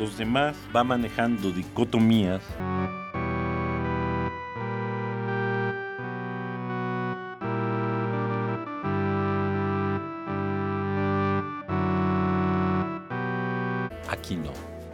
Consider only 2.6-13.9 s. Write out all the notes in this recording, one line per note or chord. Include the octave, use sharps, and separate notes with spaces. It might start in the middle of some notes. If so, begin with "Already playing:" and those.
Already playing: F#2 C#3 F#3
D5
E2 B2 G3 C#5
B4
A#2 G3
G4
B2 F#3
F#4
A#2 G3 E4
D4
D4
E4
D4
G2 D3 G3 E4
E4
G2 D3 G3
D4
F#2 D3 F#3 E4
B2 F#3 G4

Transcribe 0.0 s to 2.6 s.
los demás va manejando dicotomías,